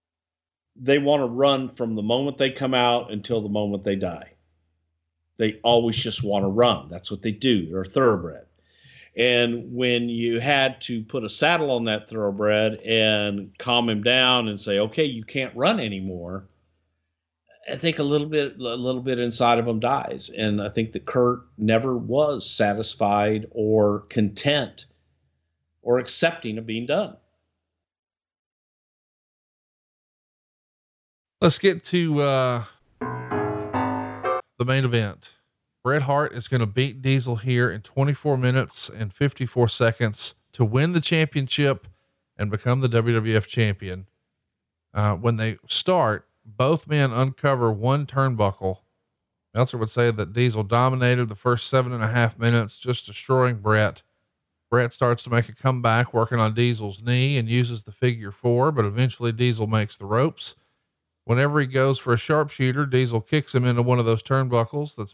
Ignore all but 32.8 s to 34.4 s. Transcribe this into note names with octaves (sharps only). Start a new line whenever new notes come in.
B1
E2 G#2 B2 G#4
G#1 B3 A5 A#5
F#4 A4 C5 D6